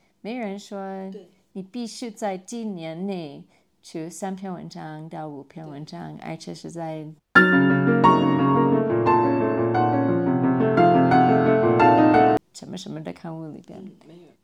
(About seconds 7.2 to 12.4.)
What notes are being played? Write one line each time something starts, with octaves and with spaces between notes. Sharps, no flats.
F#3 F6 A6
C#3
C#3
A#3
F#3 A#5 C#6
C#3
C#3
A#3
A3
A#2
A#2 A5 C6
C#4
A3
A#2
A#2 F#5
C#4
F3
C3
C3
A3
F3 F5
C3
C3 F#5
A3
A3
A#2
A#2 F5 A5
D#4
A3 F#5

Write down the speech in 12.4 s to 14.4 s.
什么什么的刊物里边。没有。